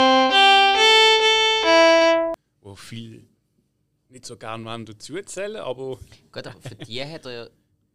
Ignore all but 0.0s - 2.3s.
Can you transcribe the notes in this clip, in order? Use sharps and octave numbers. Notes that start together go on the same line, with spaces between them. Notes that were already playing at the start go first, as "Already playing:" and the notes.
Already playing: C4
G4
A4
A4
E4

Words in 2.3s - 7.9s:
wo viel nicht so gerne wollen dazu zählen, aber Gut, aber für die hat er